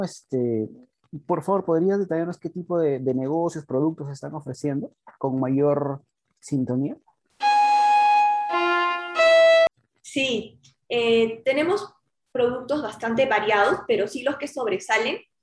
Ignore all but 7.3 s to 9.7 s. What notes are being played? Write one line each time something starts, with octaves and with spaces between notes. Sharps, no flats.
G#5
F4
E5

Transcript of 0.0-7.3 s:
Este, por favor, ¿podrías detallarnos qué tipo de, negocios, productos están ofreciendo con mayor sintonía?